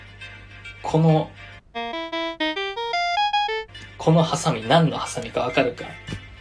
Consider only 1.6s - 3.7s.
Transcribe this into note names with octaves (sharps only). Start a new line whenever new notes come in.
A#3
E4
E4
D#4
G4
A#4
F5
G#5
G#5
A4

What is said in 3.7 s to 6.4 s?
このハサミ何のハサミかわかるか